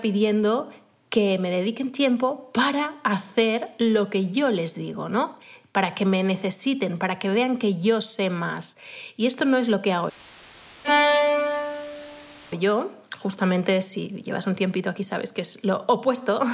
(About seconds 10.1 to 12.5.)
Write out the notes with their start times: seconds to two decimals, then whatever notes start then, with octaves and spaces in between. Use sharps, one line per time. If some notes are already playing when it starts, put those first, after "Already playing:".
10.86 D4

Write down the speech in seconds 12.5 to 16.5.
yo, justamente si llevas un tiempito aquí sabes que es lo opuesto